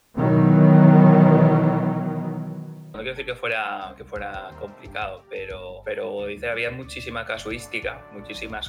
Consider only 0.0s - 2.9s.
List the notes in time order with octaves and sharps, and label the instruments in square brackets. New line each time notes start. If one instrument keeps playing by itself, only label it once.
[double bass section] B2 D#3 E3 F#3